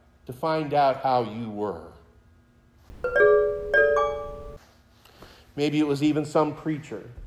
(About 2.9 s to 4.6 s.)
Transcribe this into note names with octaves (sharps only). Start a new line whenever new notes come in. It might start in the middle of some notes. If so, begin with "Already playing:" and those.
B4
G#4 D5
A4 D5
G#5 D6